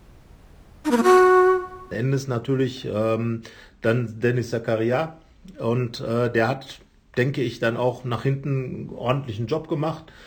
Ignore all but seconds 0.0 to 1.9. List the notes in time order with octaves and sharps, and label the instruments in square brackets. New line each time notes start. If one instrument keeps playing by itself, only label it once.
[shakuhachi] D#4
B3
A#3
F#4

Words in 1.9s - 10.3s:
Endes natürlich ähm, dann Dennis Zakaria und äh, der hat, denke ich, dann auch nach hinten einen ordentlichen Job gemacht.